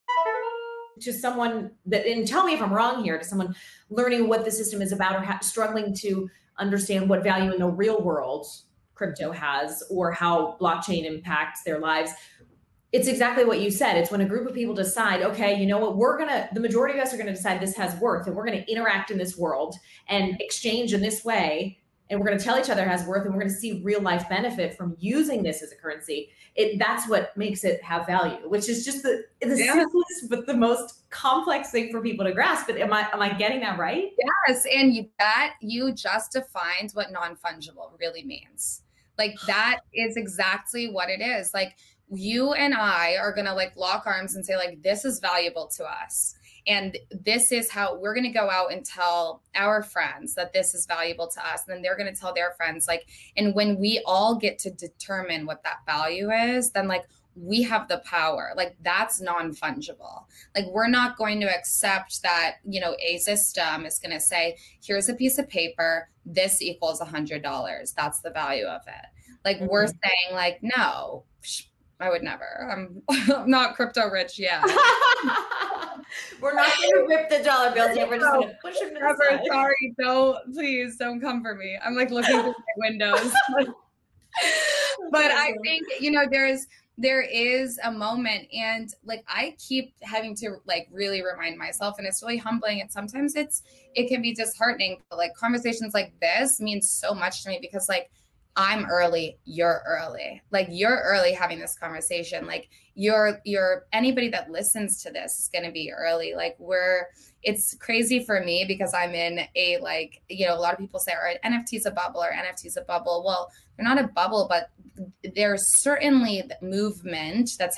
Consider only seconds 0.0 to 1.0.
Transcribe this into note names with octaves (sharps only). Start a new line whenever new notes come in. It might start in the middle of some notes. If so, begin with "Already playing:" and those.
B5
E5
A4
B4
A#4